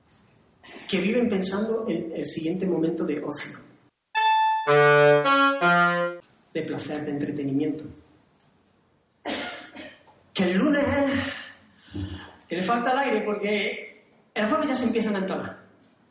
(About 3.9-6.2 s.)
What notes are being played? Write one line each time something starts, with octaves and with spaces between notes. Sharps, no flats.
A5
D3
C#4
F3